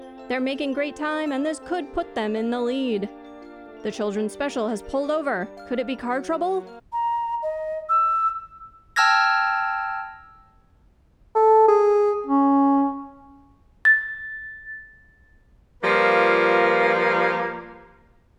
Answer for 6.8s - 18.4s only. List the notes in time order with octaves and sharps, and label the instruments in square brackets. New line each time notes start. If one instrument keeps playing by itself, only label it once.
[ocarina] A#5
D#5
E6
[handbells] G5 A5 E6 F6 G#6 A#6
[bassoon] A4
G#4
[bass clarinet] C#4
[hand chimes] A6
[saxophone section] F3 G3 A#3 F4 B4